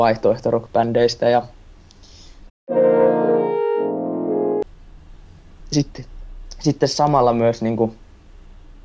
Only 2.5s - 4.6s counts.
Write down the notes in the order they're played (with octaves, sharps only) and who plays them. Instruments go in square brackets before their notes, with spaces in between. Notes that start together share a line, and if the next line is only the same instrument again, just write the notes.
[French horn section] D3 F3 A#3 D#4 A#4 C5
G#4 A#4
A#2 F3 A3 C4 D#4
G#4 A#4